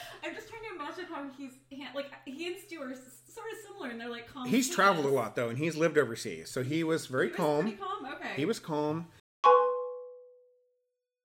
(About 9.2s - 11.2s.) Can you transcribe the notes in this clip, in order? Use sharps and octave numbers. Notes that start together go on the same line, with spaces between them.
B4 G#5 C6 C#6